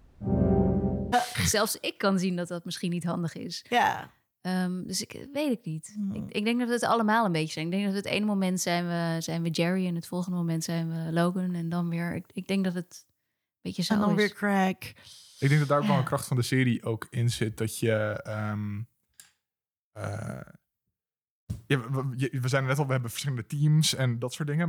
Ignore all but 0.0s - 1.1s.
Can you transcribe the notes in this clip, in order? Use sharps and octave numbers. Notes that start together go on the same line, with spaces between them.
F1 B1 G#2 C3 F#3 G3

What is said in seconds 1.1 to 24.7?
zelfs ik kan zien dat dat misschien niet handig is. ja. Ehm, dus ik weet ik niet. Hmm. Ik, ik denk dat we het allemaal een beetje zijn. Ik denk dat het ene moment zijn we, zijn we Jerry en het volgende moment zijn we Logan en dan weer. Ik, ik denk dat het een beetje zo En dan is. weer Craig. Ik denk dat daar ook wel een kracht van de serie ook in zit. Dat je... ehm, eh, we, zijn er net al, we hebben verschillende teams en dat soort dingen.